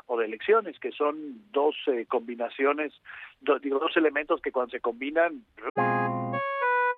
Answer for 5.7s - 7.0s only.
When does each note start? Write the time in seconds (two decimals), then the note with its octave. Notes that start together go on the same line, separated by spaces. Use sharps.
5.77 B1 B2 G#3 C4 F4 G#4
6.33 C#5
6.61 B4